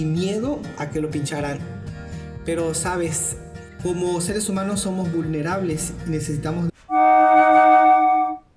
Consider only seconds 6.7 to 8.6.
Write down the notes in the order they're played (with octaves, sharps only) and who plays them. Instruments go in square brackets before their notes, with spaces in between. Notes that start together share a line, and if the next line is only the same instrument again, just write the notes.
[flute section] D#4 F#5 D6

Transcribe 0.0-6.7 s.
miedo a que lo pincharan. Pero sabes, como seres humanos somos vulnerables y necesitamos